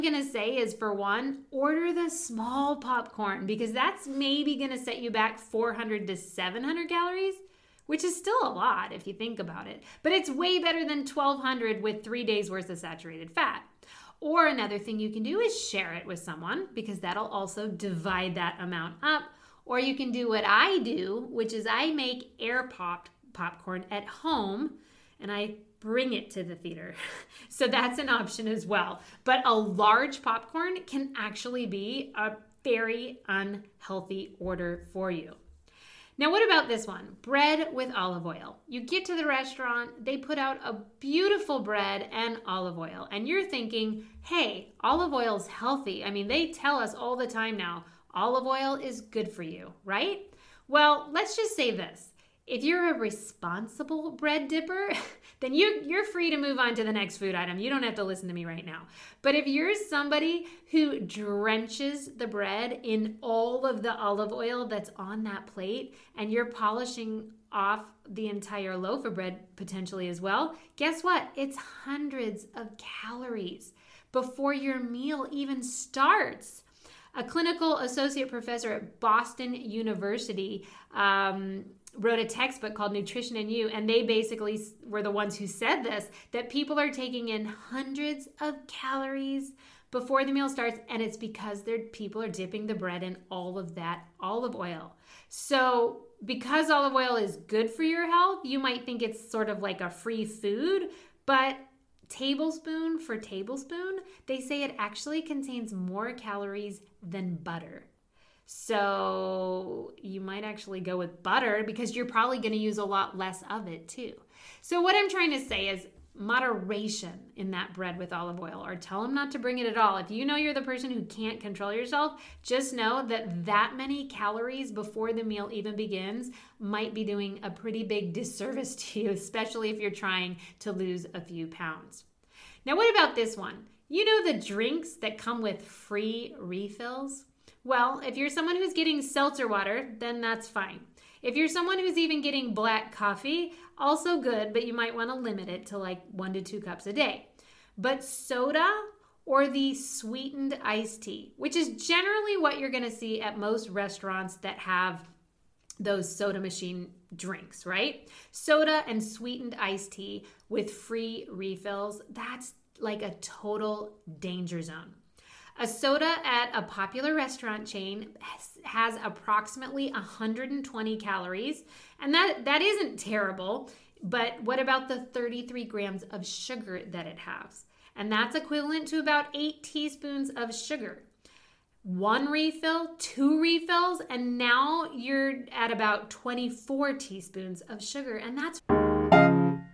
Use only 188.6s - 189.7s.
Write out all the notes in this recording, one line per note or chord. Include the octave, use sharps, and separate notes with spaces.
D#2 D#3 G#3
C#3 F3 D#5 F5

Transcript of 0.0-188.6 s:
going to say is for one, order the small popcorn because that's maybe going to set you back 400 to 700 calories, which is still a lot if you think about it. But it's way better than 1200 with 3 days worth of saturated fat. Or another thing you can do is share it with someone because that'll also divide that amount up. Or you can do what I do, which is I make air popped popcorn at home and I bring it to the theater. so that's an option as well. But a large popcorn can actually be a very unhealthy order for you. Now, what about this one? Bread with olive oil. You get to the restaurant, they put out a beautiful bread and olive oil, and you're thinking, hey, olive oil is healthy. I mean, they tell us all the time now olive oil is good for you, right? Well, let's just say this if you're a responsible bread dipper, then you, you're free to move on to the next food item. You don't have to listen to me right now. But if you're somebody who drenches the bread in all of the olive oil that's on that plate and you're polishing off the entire loaf of bread potentially as well, guess what? It's hundreds of calories before your meal even starts a clinical associate professor at Boston University um, wrote a textbook called Nutrition and You, and they basically were the ones who said this that people are taking in hundreds of calories before the meal starts, and it's because their people are dipping the bread in all of that olive oil. So, because olive oil is good for your health, you might think it's sort of like a free food, but tablespoon for tablespoon, they say it actually contains more calories than butter. So you might actually go with butter because you're probably going to use a lot less of it too. So, what I'm trying to say is moderation in that bread with olive oil or tell them not to bring it at all. If you know you're the person who can't control yourself, just know that that many calories before the meal even begins might be doing a pretty big disservice to you, especially if you're trying to lose a few pounds. Now, what about this one? You know the drinks that come with free refills? Well, if you're someone who's getting seltzer water, then that's fine. If you're someone who's even getting black coffee, also good, but you might want to limit it to like one to two cups a day. But soda or the sweetened iced tea, which is generally what you're going to see at most restaurants that have those soda machine drinks, right? Soda and sweetened iced tea with free refills, that's like a total danger zone. A soda at a popular restaurant chain has approximately 120 calories, and that, that isn't terrible. But what about the 33 grams of sugar that it has? And that's equivalent to about eight teaspoons of sugar one refill, two refills, and now you're at about 24 teaspoons of sugar. And that's